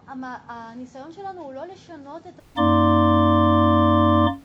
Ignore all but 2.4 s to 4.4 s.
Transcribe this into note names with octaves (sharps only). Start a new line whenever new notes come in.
F#2 A#3 D#4 D5 C6 D6